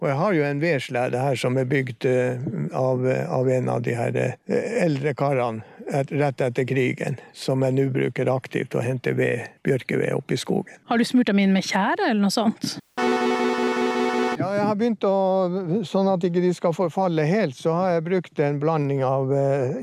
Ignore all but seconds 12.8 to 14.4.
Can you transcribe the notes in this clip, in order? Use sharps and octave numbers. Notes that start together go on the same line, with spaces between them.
B3 F#4 A4